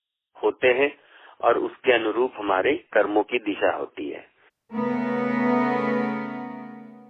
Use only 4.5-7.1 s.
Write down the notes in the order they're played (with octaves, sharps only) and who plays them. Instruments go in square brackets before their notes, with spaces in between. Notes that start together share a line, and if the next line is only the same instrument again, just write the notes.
[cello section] C#3 A3 B3 A#4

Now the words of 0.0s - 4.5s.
होते हैं और उसके अनुरूप हमारे कर्मों की दिशा होती है।